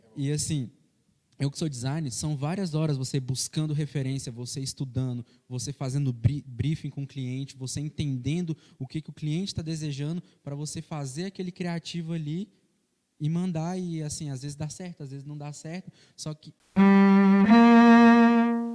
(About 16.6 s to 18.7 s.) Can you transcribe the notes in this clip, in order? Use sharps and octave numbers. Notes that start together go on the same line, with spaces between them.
G3
A#3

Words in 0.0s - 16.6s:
E assim, eu que sou designer, são várias horas você buscando referência, você estudando, você fazendo briefing com o cliente, você entendendo o que, que o cliente está desejando para você fazer aquele criativo ali e mandar e assim às vezes dá certo, às vezes não dá certo, só que